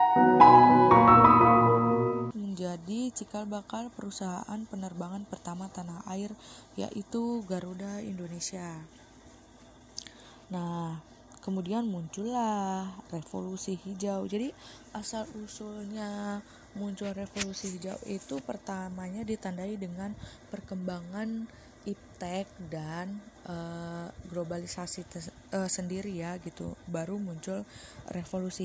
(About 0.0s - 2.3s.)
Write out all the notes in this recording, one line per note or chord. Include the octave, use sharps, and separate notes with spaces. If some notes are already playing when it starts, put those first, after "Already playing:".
Already playing: F#5 A#5
F#3 B3
B2 G#5 B5
F#3 B3
A#2 A#5 C#6
C#6 E6
A#3
B5 D#6
A#2 B5 D#6
A#3
B2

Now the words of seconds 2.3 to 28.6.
menjadi cikal bakal perusahaan penerbangan pertama tanah air yaitu Garuda Indonesia. Nah, kemudian muncullah revolusi hijau. Jadi asal usulnya muncul revolusi hijau itu pertamanya ditandai dengan perkembangan iptek dan uh, globalisasi uh, sendiri ya gitu. Baru muncul revolusi